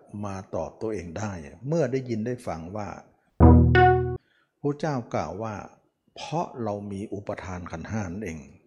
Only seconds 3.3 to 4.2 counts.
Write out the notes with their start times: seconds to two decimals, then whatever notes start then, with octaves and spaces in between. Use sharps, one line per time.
3.40 E2 B2
3.75 F#4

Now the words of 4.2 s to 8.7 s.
พระเจ้ากล่าวว่าเพราะเรามีอุปทานขันห้านเอง